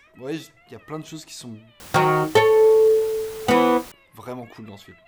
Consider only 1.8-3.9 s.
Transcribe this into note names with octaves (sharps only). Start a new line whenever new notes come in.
D#3 F#3
A4 C#5
E3 B3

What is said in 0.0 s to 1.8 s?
ouais, il y a plein de choses qui sont